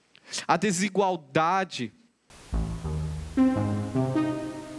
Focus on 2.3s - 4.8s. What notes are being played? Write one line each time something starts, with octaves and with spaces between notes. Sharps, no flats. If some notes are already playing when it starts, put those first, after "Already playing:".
A1
D#2
C4
G#2
C3
D#4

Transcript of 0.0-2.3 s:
A desigualdade